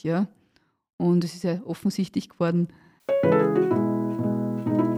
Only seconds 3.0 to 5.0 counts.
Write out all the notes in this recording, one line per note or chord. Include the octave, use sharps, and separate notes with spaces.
C#5
C#3 E3 G#3 B4
A4
G#4
F#4
B2 G#3 E4
B2 G#3
B2 G#3 D#4
E4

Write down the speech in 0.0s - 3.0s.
Ja. Und es ist ja offensichtlich geworden,